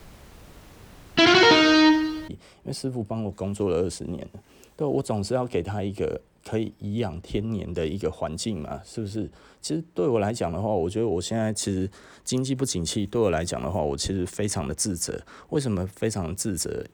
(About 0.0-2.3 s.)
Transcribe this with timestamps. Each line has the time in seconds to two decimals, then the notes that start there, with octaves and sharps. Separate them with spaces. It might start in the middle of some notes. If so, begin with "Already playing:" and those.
1.19 E4
1.27 F4
1.35 F#4
1.43 A#4
1.51 D#4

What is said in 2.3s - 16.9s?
因为师傅帮我工作了二十年了，对，我总是要给他一个。可以颐养天年的一个环境嘛，是不是？其实对我来讲的话，我觉得我现在其实经济不景气，对我来讲的话，我其实非常的自责。为什么非常的自责？